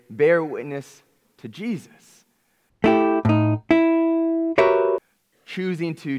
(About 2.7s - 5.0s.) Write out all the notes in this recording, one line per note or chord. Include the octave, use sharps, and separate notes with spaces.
A3 E4 G4
A2 D#4
E4
F#4 G4 A#4 B4 C#5 E5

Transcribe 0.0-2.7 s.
bear witness to Jesus,